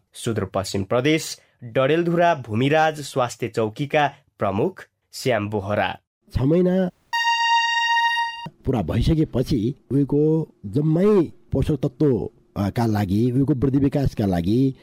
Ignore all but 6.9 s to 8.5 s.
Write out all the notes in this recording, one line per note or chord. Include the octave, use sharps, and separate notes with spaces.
A#5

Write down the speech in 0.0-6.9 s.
सुदूरपश्चिम प्रदेश डडेलधुरा भूमिराज स्वास्थ्य चौकीका प्रमुख श्याम बोहरा। छ महिना